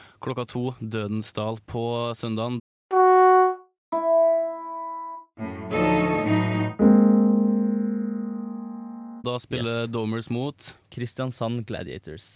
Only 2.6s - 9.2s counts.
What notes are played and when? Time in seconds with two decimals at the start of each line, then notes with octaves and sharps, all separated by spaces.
2.92 F#4
3.92 E4
5.38 F#2 A2
5.70 D2 F3 D#4 A4 C#5 D#5
6.21 A2 E3 F#3 D#4
6.79 G#3 A#3 C4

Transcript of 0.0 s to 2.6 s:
klokka to, Dødensdal på søndagen.